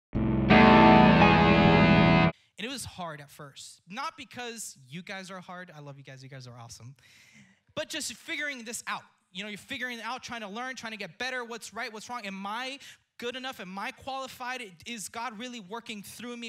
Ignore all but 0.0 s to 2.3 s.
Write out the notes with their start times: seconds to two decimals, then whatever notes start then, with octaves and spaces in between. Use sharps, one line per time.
0.15 C2 A2
0.50 E2 G3 A3 B3 D#4 A4
1.20 G#2 G#4 G#5
1.64 A1 B2 G3